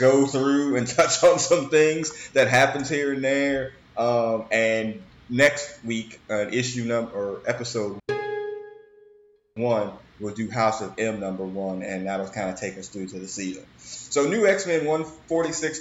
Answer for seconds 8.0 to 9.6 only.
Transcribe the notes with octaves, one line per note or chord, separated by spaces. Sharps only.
G#4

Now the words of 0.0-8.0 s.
go through and touch on some things that happens here and there. Um, and next week, uh, issue number or episode